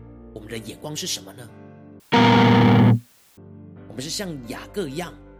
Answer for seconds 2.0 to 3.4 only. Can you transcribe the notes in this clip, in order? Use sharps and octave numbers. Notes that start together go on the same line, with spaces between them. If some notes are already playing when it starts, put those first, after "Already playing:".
A#2 G3 B3 A#4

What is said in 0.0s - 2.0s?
我们的眼光是什么呢？